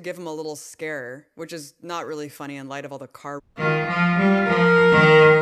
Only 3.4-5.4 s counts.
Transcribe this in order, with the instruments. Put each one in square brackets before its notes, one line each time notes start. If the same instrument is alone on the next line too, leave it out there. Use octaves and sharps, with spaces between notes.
[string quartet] D#3 [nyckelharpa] F4
[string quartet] F3
G3
[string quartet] F3 [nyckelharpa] A#4
[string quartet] D#3